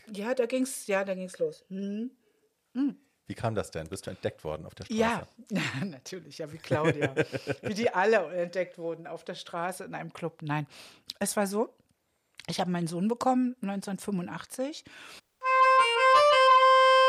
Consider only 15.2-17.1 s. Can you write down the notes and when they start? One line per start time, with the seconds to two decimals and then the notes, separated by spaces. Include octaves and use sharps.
15.44 C5
15.61 C5
15.79 A#4
15.97 C5
16.14 D5
16.32 C5
16.49 C5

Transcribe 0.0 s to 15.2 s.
ja, da ging's, ja, da ging's los. Hm. Wie kam das denn? Bist du entdeckt worden auf der Straße? Ja, natürlich, ja, wie Claudia. wie die alle entdeckt wurden auf der Straße in einem Club. Nein, es war so, ich habe meinen Sohn bekommen 1985